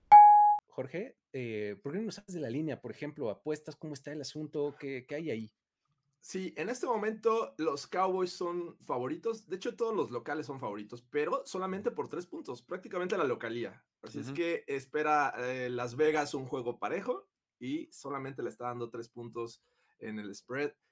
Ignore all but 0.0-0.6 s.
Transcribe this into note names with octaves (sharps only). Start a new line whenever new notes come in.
G#5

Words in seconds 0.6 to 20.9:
Jorge? Eh, ¿Por qué no nos hablas de la línea, por ejemplo, apuestas, cómo está el asunto, qué, qué hay ahí? Sí, en este momento los Cowboys son favoritos. De hecho, todos los locales son favoritos, pero solamente por tres puntos, prácticamente la localía. Así es que espera eh, Las Vegas un juego parejo y solamente le está dando tres puntos en el spread.